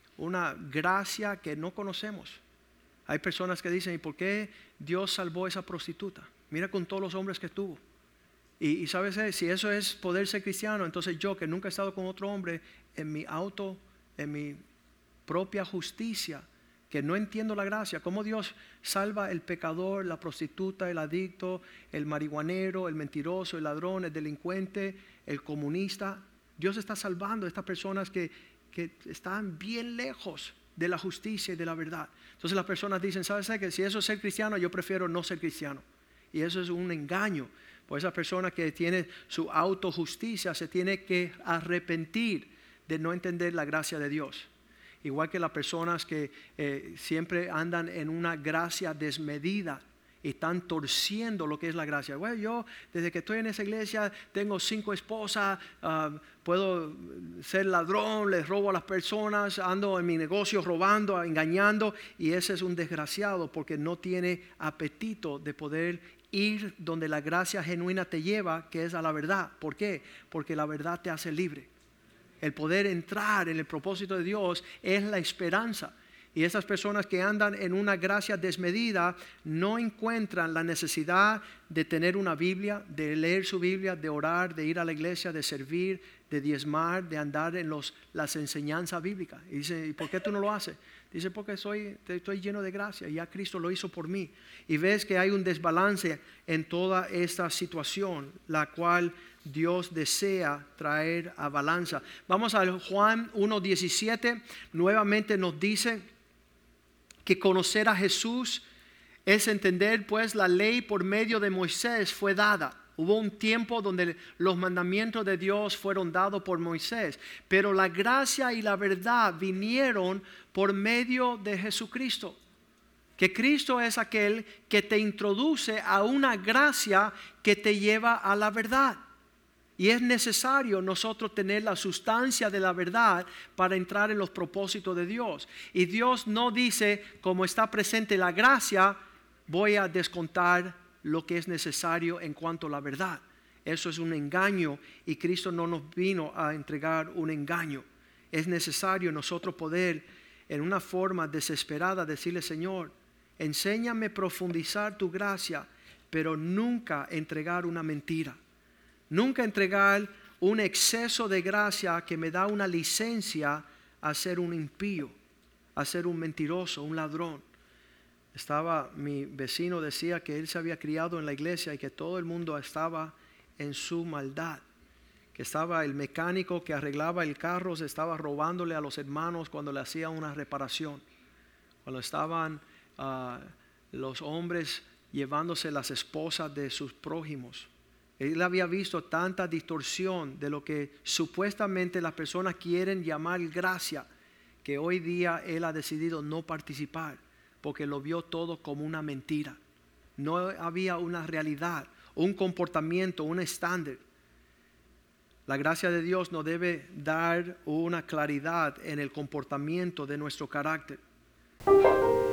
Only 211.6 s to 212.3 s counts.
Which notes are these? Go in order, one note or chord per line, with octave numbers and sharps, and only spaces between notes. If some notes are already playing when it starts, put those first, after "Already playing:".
G4
C5
A#4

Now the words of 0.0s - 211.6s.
una gracia que no conocemos hay personas que dicen, ¿y por qué Dios salvó a esa prostituta? Mira con todos los hombres que tuvo. Y, sabes, eh, si eso es poder ser cristiano, entonces yo que nunca he estado con otro hombre, en mi auto, en mi propia justicia, que no entiendo la gracia, cómo Dios salva el pecador, la prostituta, el adicto, el marihuanero, el mentiroso, el ladrón, el delincuente, el comunista. Dios está salvando a estas personas que, que están bien lejos de la justicia y de la verdad. Entonces las personas dicen, ¿sabes qué? Si eso es ser cristiano, yo prefiero no ser cristiano. Y eso es un engaño. Pues esa persona que tiene su autojusticia se tiene que arrepentir de no entender la gracia de Dios. Igual que las personas que eh, siempre andan en una gracia desmedida están torciendo lo que es la gracia. Bueno, yo desde que estoy en esa iglesia tengo cinco esposas, ah, puedo ser ladrón, les robo a las personas, ando en mi negocio robando, engañando, y ese es un desgraciado porque no tiene apetito de poder ir donde la gracia genuina te lleva, que es a la verdad. ¿Por qué? Porque la verdad te hace libre. El poder entrar en el propósito de Dios es la esperanza. Y esas personas que andan en una gracia desmedida no encuentran la necesidad de tener una Biblia, de leer su Biblia, de orar, de ir a la iglesia, de servir, de diezmar, de andar en los, las enseñanzas bíblicas. Y dice, ¿y por qué tú no lo haces? Dice, porque soy, estoy lleno de gracia, y ya Cristo lo hizo por mí. Y ves que hay un desbalance en toda esta situación, la cual Dios desea traer a balanza. Vamos a Juan 1.17, nuevamente nos dice que conocer a Jesús es entender pues la ley por medio de Moisés fue dada. Hubo un tiempo donde los mandamientos de Dios fueron dados por Moisés, pero la gracia y la verdad vinieron por medio de Jesucristo. Que Cristo es aquel que te introduce a una gracia que te lleva a la verdad. Y es necesario nosotros tener la sustancia de la verdad para entrar en los propósitos de Dios. Y Dios no dice, como está presente la gracia, voy a descontar lo que es necesario en cuanto a la verdad. Eso es un engaño y Cristo no nos vino a entregar un engaño. Es necesario nosotros poder en una forma desesperada decirle, Señor, enséñame a profundizar tu gracia, pero nunca entregar una mentira Nunca entregar un exceso de gracia que me da una licencia a ser un impío, a ser un mentiroso, un ladrón. Estaba, mi vecino decía que él se había criado en la iglesia y que todo el mundo estaba en su maldad. Que estaba el mecánico que arreglaba el carro, se estaba robándole a los hermanos cuando le hacía una reparación. Cuando estaban ah, los hombres llevándose las esposas de sus prójimos él había visto tanta distorsión de lo que supuestamente las personas quieren llamar gracia, que hoy día él ha decidido no participar, porque lo vio todo como una mentira. No había una realidad, un comportamiento, un estándar. La gracia de Dios nos debe dar una claridad en el comportamiento de nuestro carácter.